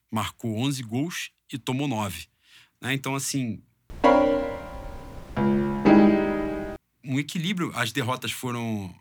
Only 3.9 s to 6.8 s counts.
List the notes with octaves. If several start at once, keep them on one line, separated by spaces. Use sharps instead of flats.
C4 D4 A#4 C#5 F5 B5
C#2
D#3 G3 G#3 D#4 E4